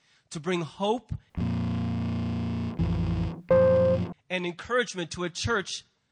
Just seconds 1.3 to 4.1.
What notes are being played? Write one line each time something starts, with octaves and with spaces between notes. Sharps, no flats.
F2 A#2
A1 F2 E3
F#2 A#2 F3 C5